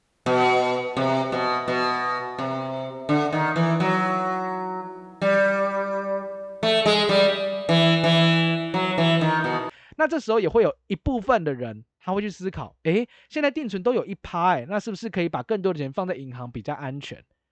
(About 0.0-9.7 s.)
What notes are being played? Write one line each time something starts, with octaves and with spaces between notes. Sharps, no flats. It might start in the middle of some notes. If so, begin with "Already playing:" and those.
B2
C3
B2
B2
C3
D3
D#3
E3
F#3
G3
A3
G#3
G3
E3
E3
F#3
E3
D#3
B2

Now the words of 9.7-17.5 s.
那这时候也会有一部分的人，他会去思考，诶，现在定存都有一趴，诶，那是不是可以把更多的钱放在银行比较安全？